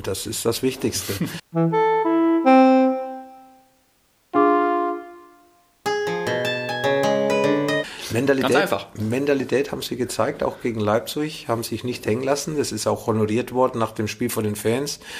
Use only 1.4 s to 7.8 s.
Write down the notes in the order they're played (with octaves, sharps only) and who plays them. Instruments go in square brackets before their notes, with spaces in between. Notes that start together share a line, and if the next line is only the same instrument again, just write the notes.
[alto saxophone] E3
A4
E4
C4
[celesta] D4 G#4 D6 [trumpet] F4
[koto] G#4
F3
B2
A5
G#5
C#3
G#3
B4
D3
D#5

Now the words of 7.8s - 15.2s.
Mentalität, Ganz einfach. Mentalität haben sie gezeigt, auch gegen Leipzig, haben sich nicht hängen lassen. Das ist auch honoriert worden nach dem Spiel von den Fans,